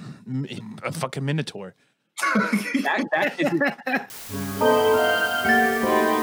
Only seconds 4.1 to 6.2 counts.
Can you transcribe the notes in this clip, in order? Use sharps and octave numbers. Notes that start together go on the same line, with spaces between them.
G2 C#3
B3 E4 A4 C5 D#5 A5 A#5 G6
D#5 F5 F6 G6
A3 A#3 G4 F#5 A6
A3 D#4 F#4 C5 G5 B5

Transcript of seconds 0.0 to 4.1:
a fucking Minotaur. that, that is,